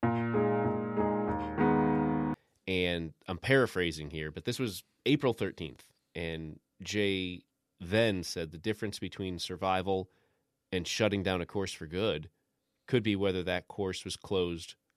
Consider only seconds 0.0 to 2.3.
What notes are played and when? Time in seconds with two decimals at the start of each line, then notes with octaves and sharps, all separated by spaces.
0.03 A#2
0.34 G#3 D#4 G#4
0.64 A#2
0.97 G#3 D#4 G#4
1.27 D#2
1.58 D#3 G#3 B3